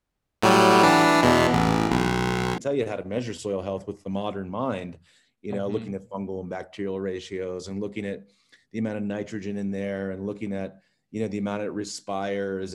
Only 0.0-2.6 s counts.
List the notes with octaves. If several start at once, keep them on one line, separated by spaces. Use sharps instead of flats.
A2 F#3 G3
E3 D4
E2 B2
A1
B1